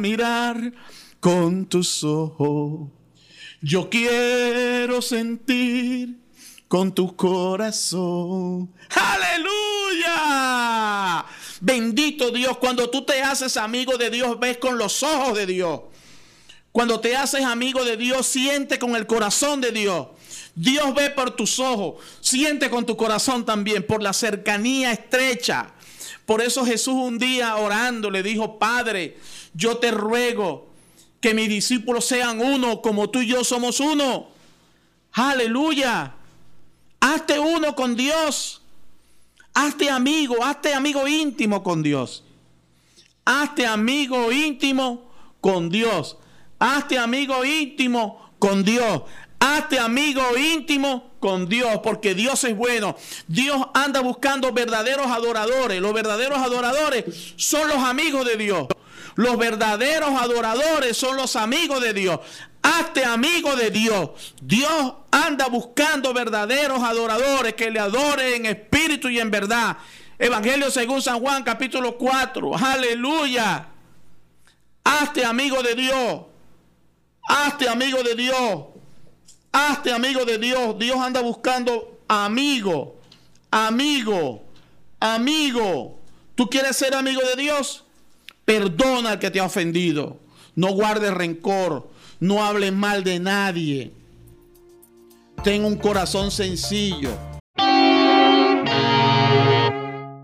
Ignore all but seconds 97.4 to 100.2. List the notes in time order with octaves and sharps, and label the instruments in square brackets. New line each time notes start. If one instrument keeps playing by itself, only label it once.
[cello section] C#4 E4 F#4 [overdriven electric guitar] G4
[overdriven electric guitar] A#2 A#4 [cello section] C#3 G#4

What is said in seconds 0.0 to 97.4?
mirar con tus ojos. Yo quiero sentir con tu corazón. Aleluya. Bendito Dios, cuando tú te haces amigo de Dios, ves con los ojos de Dios. Cuando te haces amigo de Dios, siente con el corazón de Dios. Dios ve por tus ojos, siente con tu corazón también, por la cercanía estrecha. Por eso Jesús un día orando le dijo, Padre, yo te ruego que mis discípulos sean uno como tú y yo somos uno. Aleluya. Hazte uno con Dios. Hazte amigo, hazte amigo íntimo con Dios. Hazte amigo íntimo con Dios. Hazte amigo íntimo con Dios. Hazte amigo íntimo con Dios, porque Dios es bueno. Dios anda buscando verdaderos adoradores. Los verdaderos adoradores son los amigos de Dios. Los verdaderos adoradores son los amigos de Dios. Hazte amigo de Dios. Dios anda buscando verdaderos adoradores que le adoren en espíritu y en verdad. Evangelio según San Juan capítulo 4. Aleluya. Hazte amigo de Dios. Hazte amigo de Dios. Hazte amigo de Dios. Dios anda buscando amigo. Amigo. Amigo. ¿Tú quieres ser amigo de Dios? Perdona al que te ha ofendido. No guardes rencor. No hables mal de nadie. Ten un corazón sencillo,